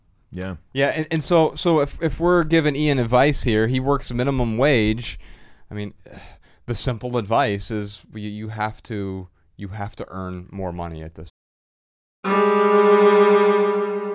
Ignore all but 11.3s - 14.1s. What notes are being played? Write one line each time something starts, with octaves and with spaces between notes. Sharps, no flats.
G3 G#3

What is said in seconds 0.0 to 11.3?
Yeah. Yeah, and, and so so if if we're giving Ian advice here, he works minimum wage. I mean, the simple advice is you, have to you have to earn more money at this